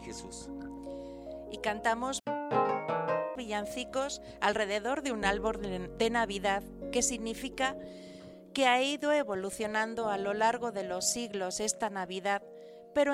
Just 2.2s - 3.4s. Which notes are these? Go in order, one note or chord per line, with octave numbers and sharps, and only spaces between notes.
D4
D#3 G#3 C4
A#4 C#5
E3 D4
D#4 C5 D#5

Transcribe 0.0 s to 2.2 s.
Jesús. Y cantamos